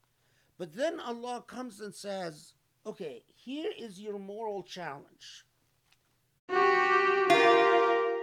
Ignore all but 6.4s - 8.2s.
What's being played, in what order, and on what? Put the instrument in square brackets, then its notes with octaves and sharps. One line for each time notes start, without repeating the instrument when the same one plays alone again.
[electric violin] F#4 G4
[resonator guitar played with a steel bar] F4 [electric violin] G4 A#4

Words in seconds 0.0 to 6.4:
But then Allah comes and says, okay, here is your moral challenge.